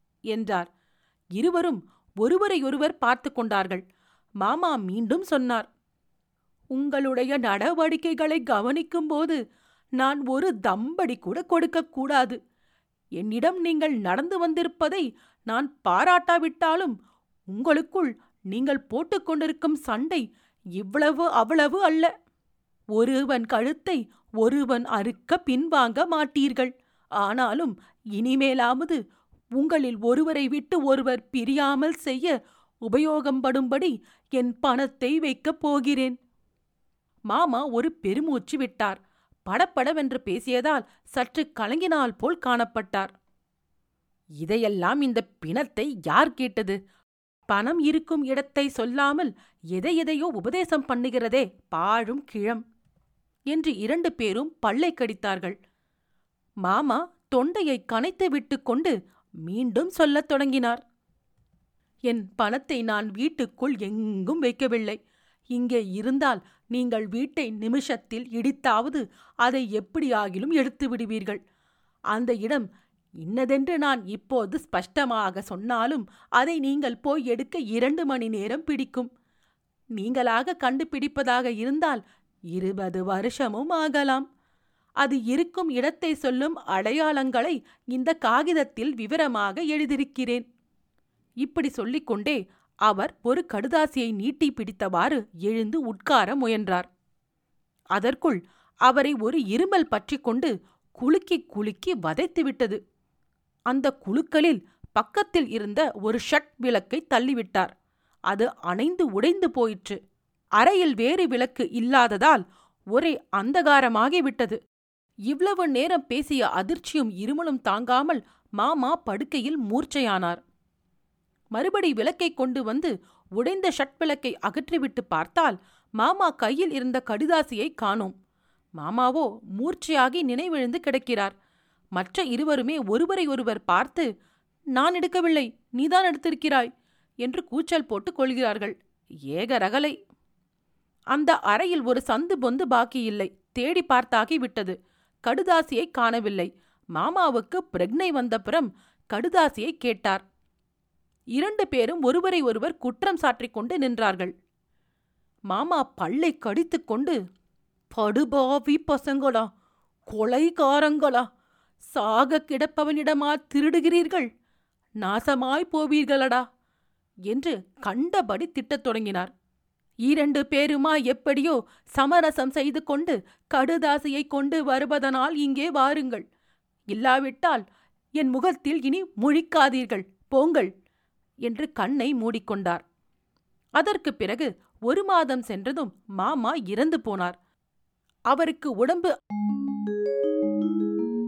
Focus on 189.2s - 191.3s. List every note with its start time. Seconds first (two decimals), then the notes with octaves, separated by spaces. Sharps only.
189.30 G#3
189.49 C#4
189.68 G#3
189.87 G#4
190.06 C#5
190.24 D#4
190.43 G#3
190.62 E4
190.80 G#4
190.99 A#3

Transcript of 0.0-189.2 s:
என்றார். இருவரும் ஒருவரையொருவர் பார்த்து கொண்டார்கள். மாமா மீண்டும் சொன்னார் உங்களுடைய நடவடிக்கைகளை கவனிக்கும்போது நான் ஒரு தம்படி கூட கொடுக்கக்கூடாது என்னிடம் நீங்கள் நடந்து வந்திருப்பதை நான் பாராட்டாவிட்டாலும் உங்களுக்குள் நீங்கள் போட்டுக்கொண்டிருக்கும் சண்டை இவ்வளவு அவ்வளவு அல்ல. ஒருவன் கழுத்தை ஒருவன் அறுக்க பின்வாங்க மாட்டீர்கள். ஆனாலும் இனிமேலாவது உங்களில் ஒருவரை விட்டு ஒருவர் பிரியாமல் செய்ய உபயோகம்படும்படி என் பணத்தை வைக்கப் போகிறேன். மாமா ஒரு பெருமூச்சு விட்டார். படப்படவென்று பேசியதால் சற்று கலங்கினால் போல் காணப்பட்டார். இதையெல்லாம் இந்த பிணத்தை யார் கேட்டது? பணம் இருக்கும் இடத்தை சொல்லாமல் எதை எதையோ உபதேசம் பண்ணுகிறதே பாழும் கிழம் என்று இரண்டு பேரும் பல்லை கடித்தார்கள். மாமா தொண்டையை கனைத்து விட்டுக்கொண்டு மீண்டும் சொல்லத் தொடங்கினார். என் பணத்தை நான் வீட்டுக்குள் எங்கும் வைக்கவில்லை. இங்கே இருந்தால் நீங்கள் வீட்டை நிமிஷத்தில் இடித்தாவது அதை எப்படியாகிலும் எடுத்து விடுவீர்கள். அந்த இடம் இன்னதென்று நான் இப்போது ஸ்பஷ்டமாக சொன்னாலும் அதை நீங்கள் போய் எடுக்க இரண்டு மணி நேரம் பிடிக்கும். நீங்களாக கண்டுபிடிப்பதாக இருந்தால் இருபது வருஷமும் ஆகலாம். அது இருக்கும் இடத்தை சொல்லும் அடையாளங்களை இந்த காகிதத்தில் விவரமாக எழுதியிருக்கிறேன். இப்படி சொல்லிக்கொண்டே அவர் ஒரு கடுதாசியை நீட்டி பிடித்தவாறு எழுந்து உட்கார முயன்றார். அதற்குள் அவரை ஒரு இருமல் பற்றிக் கொண்டு குலுக்கி குலுக்கி வதைத்துவிட்டது அந்த குழுக்களில் பக்கத்தில் இருந்த ஒரு ஷட் விளக்கை தள்ளிவிட்டார். அது அணைந்து உடைந்து போயிற்று. அறையில் வேறு விளக்கு இல்லாததால் ஒரே அந்தகாரமாகிவிட்டது. இவ்வளவு நேரம் பேசிய அதிர்ச்சியும் இருமலும் தாங்காமல் மாமா படுக்கையில் மூர்ச்சையானார். மறுபடி விளக்கை கொண்டு வந்து உடைந்த ஷட் விளக்கை அகற்றிவிட்டு பார்த்தால் மாமா கையில் இருந்த கடிதாசியை காணோம். மாமாவோ மூர்ச்சையாகி நினைவிழுந்து கிடக்கிறார். மற்ற இருவருமே ஒருவரை ஒருவர் பார்த்து நான் எடுக்கவில்லை நீதான் எடுத்திருக்கிறாய் என்று கூச்சல் போட்டுக் கொள்கிறார்கள். ஏக ரகலை. அந்த அறையில் ஒரு சந்து பொந்து பாக்கியில்லை. தேடி பார்த்தாகி விட்டது கடுதாசியை காணவில்லை. மாமாவுக்கு பிரக்னை வந்தப்புறம் கடுதாசியை கேட்டார். இரண்டு பேரும் ஒருவரை ஒருவர் குற்றம் சாற்றிக் கொண்டு நின்றார்கள். மாமா பல்லை கடித்துக் கொண்டு படுபாவி பசங்களா கொலைகாரங்களா சாக கிடப்பவனிடமா திருடுகிறீர்கள்? நாசமாய் போவீர்களடா என்று கண்டபடி திட்டத் தொடங்கினார். இரண்டு பேருமா எப்படியோ சமரசம் செய்து கொண்டு கடுதாசியை கொண்டு வருவதனால் இங்கே வாருங்கள். இல்லாவிட்டால் என் முகத்தில் இனி முழிக்காதீர்கள். போங்கள் என்று கண்ணை மூடிக்கொண்டார். அதற்குப் பிறகு ஒரு மாதம் சென்றதும் மாமா இறந்து போனார். அவருக்கு உடம்பு